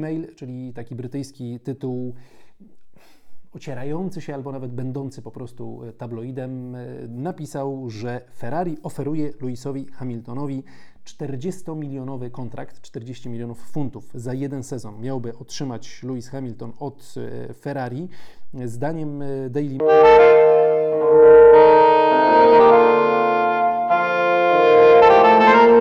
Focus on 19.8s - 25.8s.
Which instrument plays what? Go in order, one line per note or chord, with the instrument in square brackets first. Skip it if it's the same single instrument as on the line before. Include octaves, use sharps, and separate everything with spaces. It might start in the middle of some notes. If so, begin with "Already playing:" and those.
Already playing: [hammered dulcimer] D#3
[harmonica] G4
A4
F4
[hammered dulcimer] D#3
D3
D#3
D3
[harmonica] D#4
[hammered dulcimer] C3
A#2
C3
[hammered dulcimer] D3 [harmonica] G4
[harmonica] F4
[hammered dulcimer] F3 [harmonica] F4
[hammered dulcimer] D#3
F3
[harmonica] A4
[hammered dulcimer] A2 A3 [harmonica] G4
[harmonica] A4
[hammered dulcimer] A#2 A#3 [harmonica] A4
[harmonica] C5
A#4